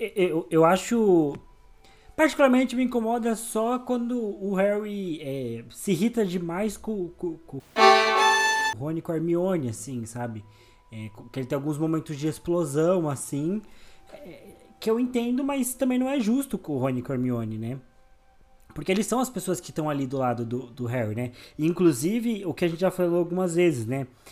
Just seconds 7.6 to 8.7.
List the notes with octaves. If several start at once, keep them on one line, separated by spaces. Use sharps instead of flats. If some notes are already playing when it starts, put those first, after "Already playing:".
A3 G4
A5